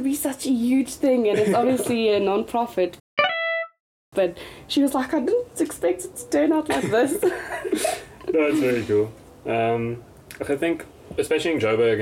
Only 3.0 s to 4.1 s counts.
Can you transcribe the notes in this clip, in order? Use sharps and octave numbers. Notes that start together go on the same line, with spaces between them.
D5
F#5
E5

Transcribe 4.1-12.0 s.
But she was like, I didn't expect it to turn out like this. no, it's very cool. Um, I think, especially in Joburg